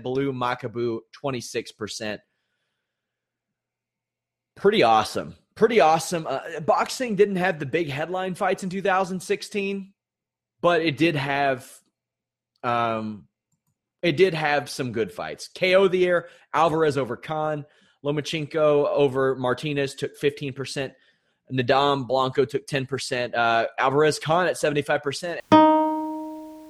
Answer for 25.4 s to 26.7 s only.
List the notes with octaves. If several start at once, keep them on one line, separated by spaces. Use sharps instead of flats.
D#4